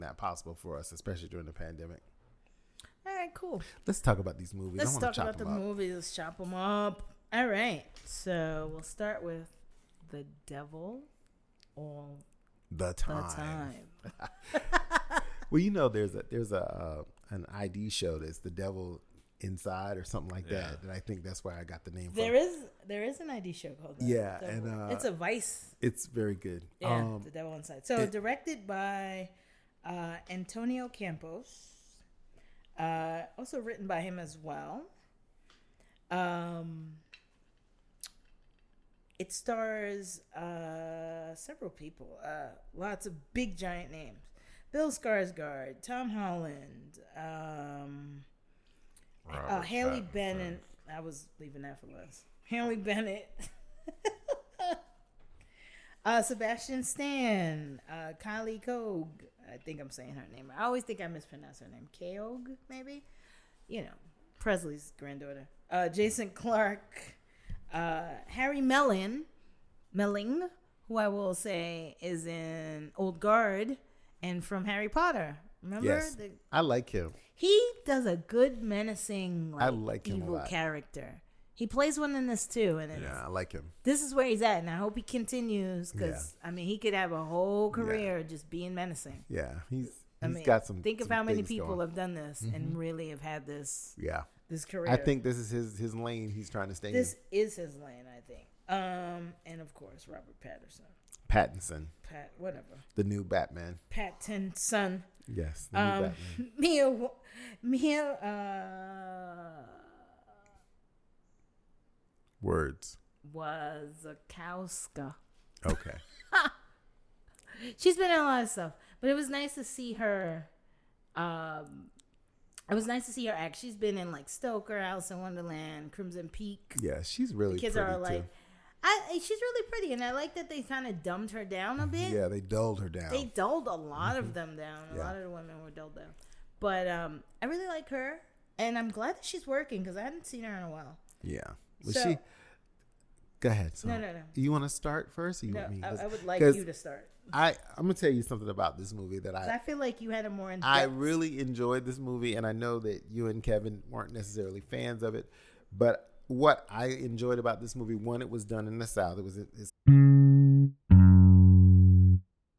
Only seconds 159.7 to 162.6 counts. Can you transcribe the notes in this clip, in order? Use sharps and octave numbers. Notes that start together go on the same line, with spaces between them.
C#3
F#2